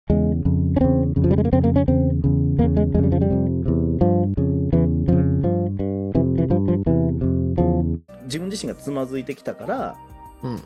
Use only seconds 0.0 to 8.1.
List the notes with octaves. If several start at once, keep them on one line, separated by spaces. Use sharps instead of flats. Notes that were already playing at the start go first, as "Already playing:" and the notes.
E2 C#3 G#3
F2 C#3
C#4
E2 C#3 C4
F2 C#3
F3
G3
G#3
A#3
F2 C#3 C4
A#3
C#4
E2 C#3 C4
E2 C#3
E2 C#3 A#3
G#3
F2 C#3 G3 G#3
F3
G3
F2 C3
E2 C3
G2 F3
F2 C#3
E2 C#3 E3
F2 C#3 F3
G2 F3
G2
F2 C3 E3
E3
G2 F3
F3
E2 C3 E3
F2 C3
E2 C#3 F3